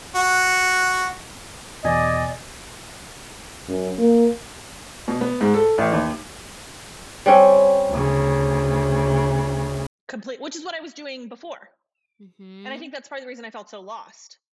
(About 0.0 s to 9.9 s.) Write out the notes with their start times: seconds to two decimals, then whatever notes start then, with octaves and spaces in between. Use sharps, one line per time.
0.15 F#4
1.84 E2 B2 D5 D#5 G#5
3.69 F#2
3.99 A#3
5.08 B2
5.21 B3
5.41 G#2
5.54 A4
5.78 A1
5.92 D#2
7.26 G3 C4 C#4
7.90 D2 C#3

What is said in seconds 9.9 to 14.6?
complete which is what i was doing before Mhm. and i think that's part of the reason i felt so lost